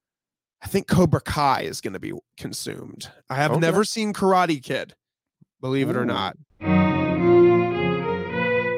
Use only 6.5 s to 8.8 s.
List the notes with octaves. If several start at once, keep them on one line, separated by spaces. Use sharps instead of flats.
F#2 D#3 F#3 D#4
F2 C#3 F#3
A#2 F3 F4
A#2 F3
F2 C#3 F3 G#4
F#2 F3 A#4
A#2 F3 B4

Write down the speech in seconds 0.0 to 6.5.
I think Cobra Kai is going to be consumed. I have Okay. never seen Karate Kid, believe it or not.